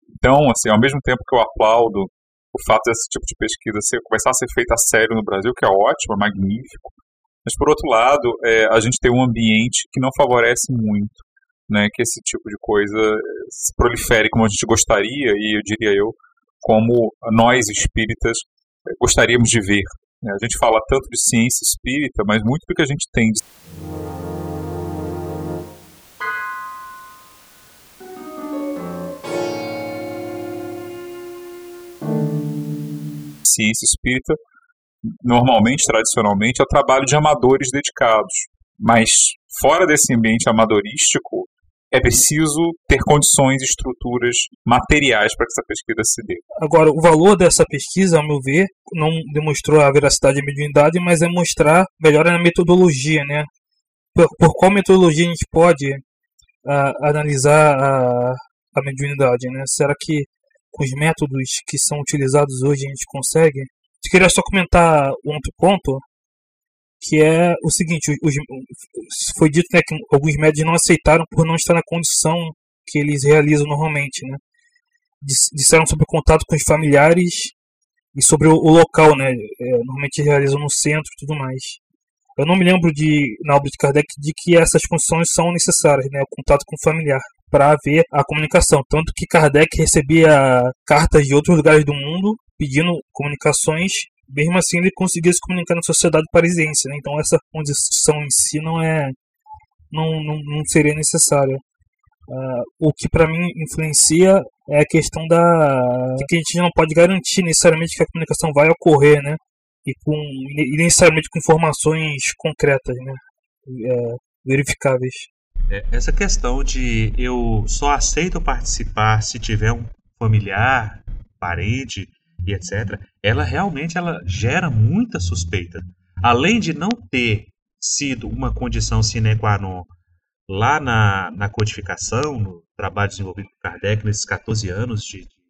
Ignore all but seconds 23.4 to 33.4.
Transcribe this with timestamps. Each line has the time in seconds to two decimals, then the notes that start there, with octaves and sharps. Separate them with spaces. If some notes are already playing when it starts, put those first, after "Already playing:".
23.61 F2 G#2 D#3 F3
26.20 C6 D#6 F#6 G#6 B6 C7
28.00 F#4
28.16 D#4
28.37 D4
28.53 C#5
28.76 F2
29.24 A#1 G#2 D#3 C#4 F4 A4
32.01 D3 D#3 A3 D4